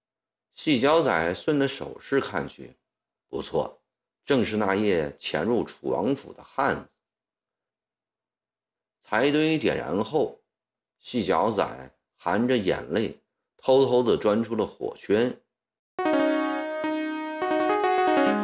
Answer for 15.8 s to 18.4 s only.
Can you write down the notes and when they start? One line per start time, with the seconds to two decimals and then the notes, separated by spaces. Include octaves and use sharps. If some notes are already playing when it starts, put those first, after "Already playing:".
15.99 F#4
16.05 D#4
16.13 C#4
16.19 D#4
16.84 D#4
17.42 F#4
17.51 D#4
17.60 F#4
17.69 G#4
17.84 F#4
17.98 F#4
18.07 D#4
18.17 C#4
18.26 G#3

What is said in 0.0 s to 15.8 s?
细脚仔顺着手势看去，不错，正是那夜潜入楚王府的汉子。柴堆点燃后，细脚仔含着眼泪，偷偷地钻出了火圈。